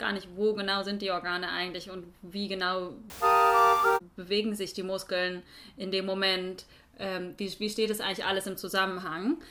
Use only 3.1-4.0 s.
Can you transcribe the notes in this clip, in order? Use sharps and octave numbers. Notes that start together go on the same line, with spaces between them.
G4 A#4 F5 A5 D#6
D6
G4 A#4 F6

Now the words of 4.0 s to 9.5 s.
bewegen sich die Muskeln in dem Moment. Ähm, wie, wie steht es eigentlich alles im Zusammenhang?